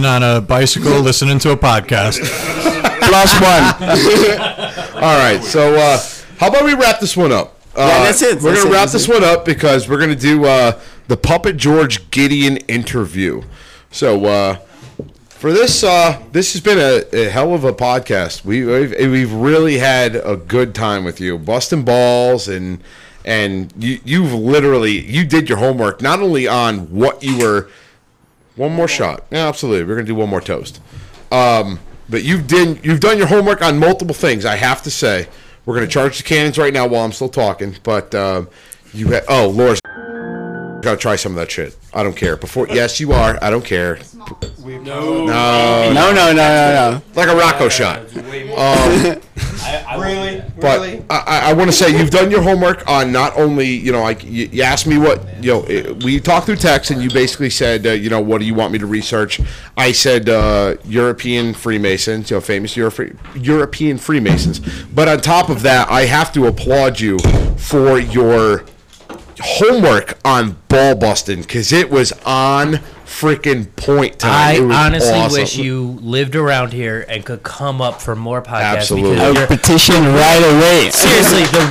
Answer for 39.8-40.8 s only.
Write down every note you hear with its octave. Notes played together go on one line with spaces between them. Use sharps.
G6
A#3 F#6
G#6
F3
F#6
C3
F#6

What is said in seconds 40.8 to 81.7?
got to try some of that shit. I don't care. Before yes, you are. I don't care. No. No, No, no, no, no, no. Like a Rocco shot. Um, really? but really? I, I- I want to say you've done your homework on not only you know like you, you asked me what you know it, we talked through text and you basically said uh, you know what do you want me to research I said uh, European Freemasons you know famous Euro- European Freemasons but on top of that I have to applaud you for your homework on ball busting because it was on freaking point time I honestly awesome. wish you lived around here and could come up for more podcasts. Absolutely. because I would petition right away. Seriously, the